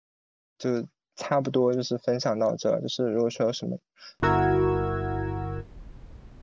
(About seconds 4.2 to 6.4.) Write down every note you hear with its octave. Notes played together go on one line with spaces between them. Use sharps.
G1 E4 F#4 A#4 E6 G#6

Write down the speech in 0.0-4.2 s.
就差不多就是分享到这。就是如果说有什么